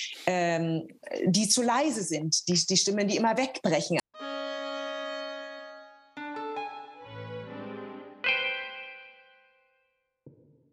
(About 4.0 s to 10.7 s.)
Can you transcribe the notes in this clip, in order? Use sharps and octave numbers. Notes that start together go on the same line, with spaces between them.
C#4 D#5
D4
A4
G#5
A1 C#4 B4
G3 G#3 C4 D4
B4 C5 G5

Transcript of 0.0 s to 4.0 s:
ähm, die zu leise sind, die, die Stimmen, die immer wegbrechen.